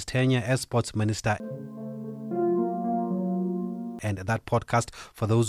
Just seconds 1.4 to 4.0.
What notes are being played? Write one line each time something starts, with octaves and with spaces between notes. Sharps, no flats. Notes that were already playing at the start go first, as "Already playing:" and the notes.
Already playing: A3 C5
C#3
A3
A3
F#3 F4
A#3
A#3
F#3